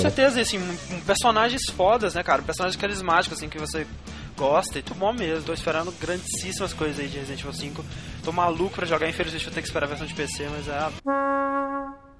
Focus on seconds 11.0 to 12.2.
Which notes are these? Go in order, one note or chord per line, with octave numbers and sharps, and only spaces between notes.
C#4